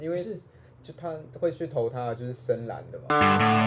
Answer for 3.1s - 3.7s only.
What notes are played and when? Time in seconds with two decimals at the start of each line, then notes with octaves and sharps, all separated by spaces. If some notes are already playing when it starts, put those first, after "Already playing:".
Already playing: D3
3.22 G2
3.40 A2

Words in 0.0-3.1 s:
因为是就他会去投他，就是深蓝的嘛。